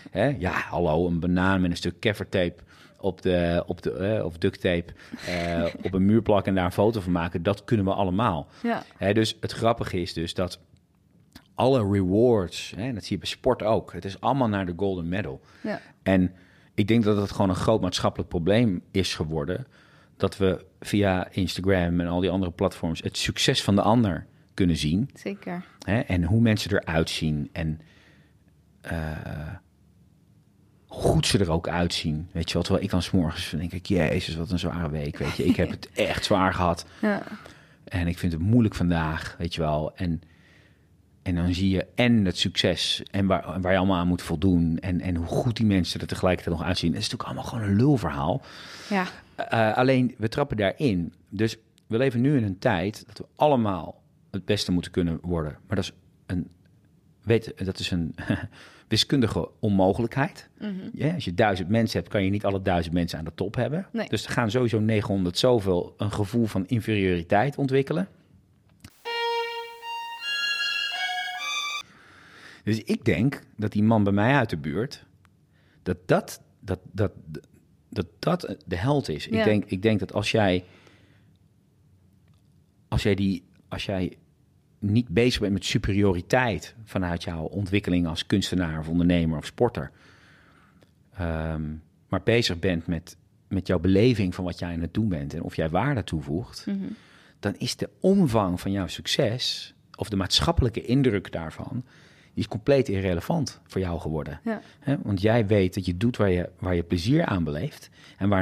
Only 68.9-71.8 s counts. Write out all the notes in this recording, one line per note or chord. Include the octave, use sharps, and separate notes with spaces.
A#4
A#5
F6 G#6
F#5 G#6
D6 D#6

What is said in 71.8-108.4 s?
Dus ik denk dat die man bij mij uit de buurt, dat dat, dat, dat, dat, dat de held is. Ja. Ik, denk, ik denk dat als jij, als jij, die, als jij niet bezig bent met superioriteit vanuit jouw ontwikkeling als kunstenaar of ondernemer of sporter, ehm, maar bezig bent met, met jouw beleving van wat jij aan het doen bent en of jij waarde toevoegt, dan is de omvang van jouw succes of de maatschappelijke indruk daarvan, die is compleet irrelevant voor jou geworden. Ja. Want jij weet dat je doet waar je, waar je plezier aan beleeft en waar